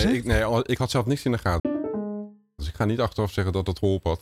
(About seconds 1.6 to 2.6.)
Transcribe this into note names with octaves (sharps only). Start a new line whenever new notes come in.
D4
D#4
A4
G#3